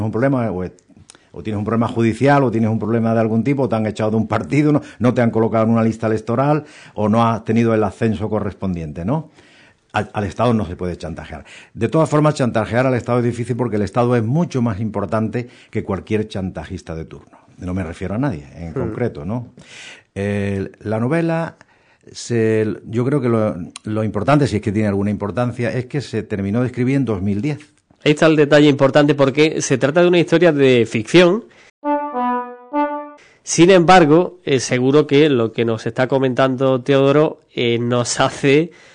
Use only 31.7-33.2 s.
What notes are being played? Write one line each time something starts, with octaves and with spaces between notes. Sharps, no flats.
D4
B3
D4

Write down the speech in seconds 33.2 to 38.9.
Sin embargo, seguro que lo que nos está comentando Teodoro eh, nos hace